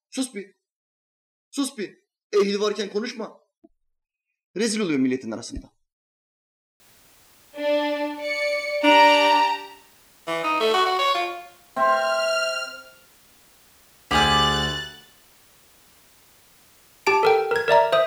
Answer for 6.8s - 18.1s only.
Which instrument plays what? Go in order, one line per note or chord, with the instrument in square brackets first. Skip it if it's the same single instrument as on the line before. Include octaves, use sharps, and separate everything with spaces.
[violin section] D4
D5 C#7
[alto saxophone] D4 [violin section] G4 A5 A#5
[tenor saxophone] E3
D#4
A3
F#4
F#4
C#5
F4
[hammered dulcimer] C4 [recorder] E5 [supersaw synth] F6
[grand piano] D2 [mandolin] G4 G#4 F6 [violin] F#6 A6
[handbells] G4 A5 D7
A4 A#4 G5
A#4 G#6
A#4 D5 E5 A#5
C5 E5 D#6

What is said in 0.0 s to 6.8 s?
Sus bir. Sus bir. Ehil varken konuşma. Rezil oluyor milletin arasında.